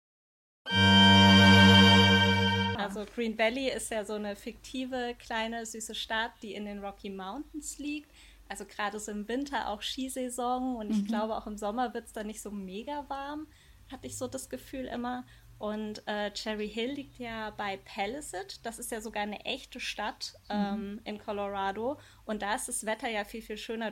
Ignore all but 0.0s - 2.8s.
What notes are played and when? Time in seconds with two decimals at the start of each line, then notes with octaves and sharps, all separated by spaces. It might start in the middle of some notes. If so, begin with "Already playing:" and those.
0.69 G2 A#4 G6